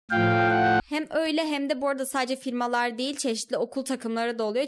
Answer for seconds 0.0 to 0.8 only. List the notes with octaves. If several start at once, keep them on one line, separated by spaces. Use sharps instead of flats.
A2 F3 F5 G5
F#5